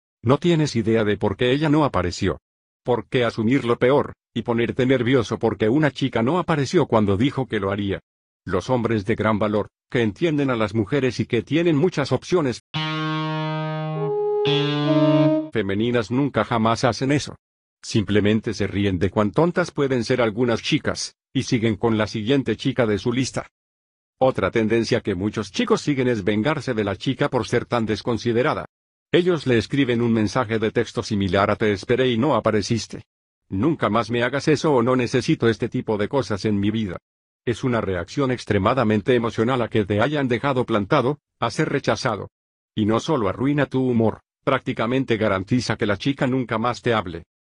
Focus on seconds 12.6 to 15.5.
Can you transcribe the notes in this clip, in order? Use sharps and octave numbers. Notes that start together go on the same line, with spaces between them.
D#3
G#4
D3
D#4